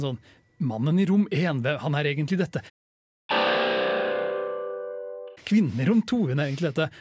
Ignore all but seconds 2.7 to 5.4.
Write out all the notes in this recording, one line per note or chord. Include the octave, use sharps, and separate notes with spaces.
G4 B4 C5 D5 G5 A5